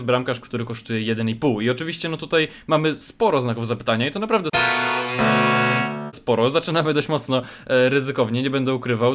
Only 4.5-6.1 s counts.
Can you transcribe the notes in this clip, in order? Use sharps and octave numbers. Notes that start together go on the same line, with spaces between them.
B2 A3 B3 F4 A#4
D2 C#4 F#4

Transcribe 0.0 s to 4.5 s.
bramkarz, który kosztuje 1,5 i oczywiście no tutaj mamy sporo znaków zapytania i to naprawdę